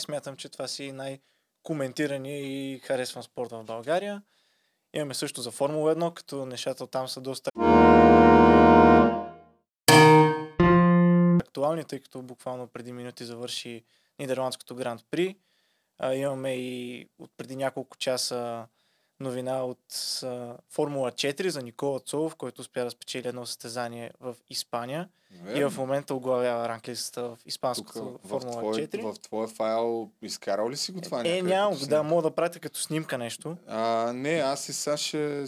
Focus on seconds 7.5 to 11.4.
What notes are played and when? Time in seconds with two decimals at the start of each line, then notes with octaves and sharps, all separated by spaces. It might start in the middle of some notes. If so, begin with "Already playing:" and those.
7.58 E2 G#3 A#3 D#4 F4
9.88 D#3
10.60 F3